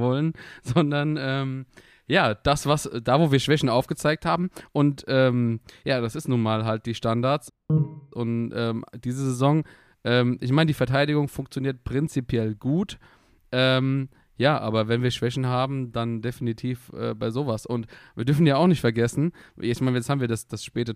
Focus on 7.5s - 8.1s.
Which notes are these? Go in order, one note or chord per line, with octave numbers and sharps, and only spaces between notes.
D#3
C#3